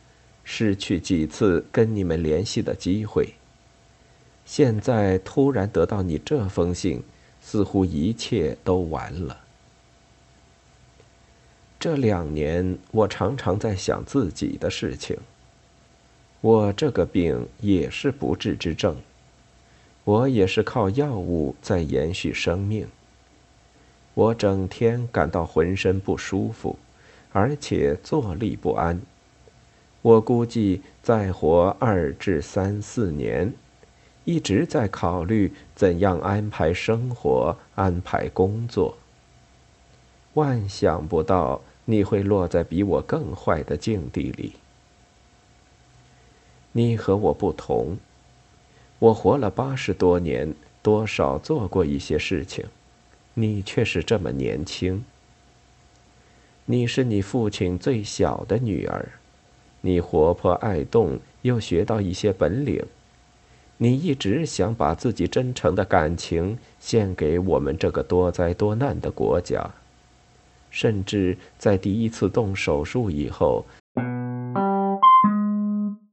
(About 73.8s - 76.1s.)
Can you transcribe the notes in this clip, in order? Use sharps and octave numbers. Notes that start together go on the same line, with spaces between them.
B2
G3
C6
G#3